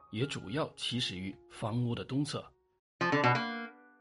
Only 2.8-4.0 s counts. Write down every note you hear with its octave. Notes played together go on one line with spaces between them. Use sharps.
F3
D3
B2
A#3